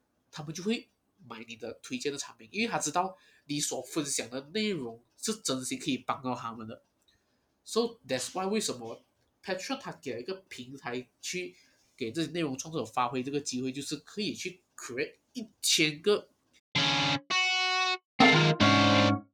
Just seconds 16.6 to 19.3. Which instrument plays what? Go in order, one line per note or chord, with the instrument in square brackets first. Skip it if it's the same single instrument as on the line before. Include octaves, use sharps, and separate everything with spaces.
[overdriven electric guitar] D3 C#4
F#4
[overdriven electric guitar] G#3 A#3 [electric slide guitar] C4 A4 F5
[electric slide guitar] D#3 F4
[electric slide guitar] G#2 C#4 [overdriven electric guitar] D4 C5